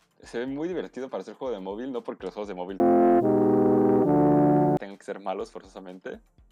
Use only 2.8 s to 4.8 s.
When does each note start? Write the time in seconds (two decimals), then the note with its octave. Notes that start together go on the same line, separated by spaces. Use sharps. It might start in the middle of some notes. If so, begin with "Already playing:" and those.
Already playing: A3 C4 F4
3.21 B2 G#3 B3 D#4 G4
4.03 D3 F3 A3 D4 F#4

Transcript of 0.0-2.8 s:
se ve muy divertido para hacer juego de móvil, no porque los juegos de móvil